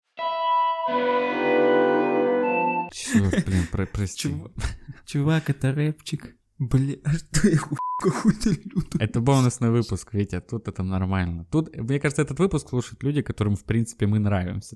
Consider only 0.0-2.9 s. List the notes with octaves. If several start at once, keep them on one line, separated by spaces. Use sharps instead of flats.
E5 B5
B3 D4 B4
D3 D#4 F4 G4
F3 A5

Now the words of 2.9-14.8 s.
Черт, блин, про прости. Чувак, чувак, это рэпчик. Бля, а что я какую-то лютую... Это бонусный выпуск, Витя, тут это нормально. Тут, мне кажется, этот выпуск слушают люди, которым, в принципе, мы нравимся.